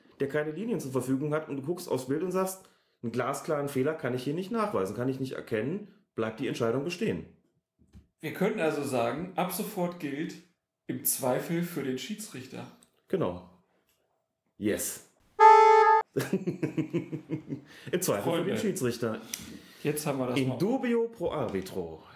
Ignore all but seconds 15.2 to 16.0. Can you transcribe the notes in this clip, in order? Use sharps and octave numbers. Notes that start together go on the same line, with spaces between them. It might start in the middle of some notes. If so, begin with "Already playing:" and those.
G#4 A4